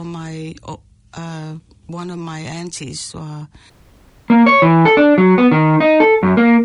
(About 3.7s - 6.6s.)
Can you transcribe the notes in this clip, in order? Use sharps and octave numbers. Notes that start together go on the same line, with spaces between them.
A#3
C#5
E3
A4
D4
F#3
B3
D#3
D#4
A4
F#2
A#3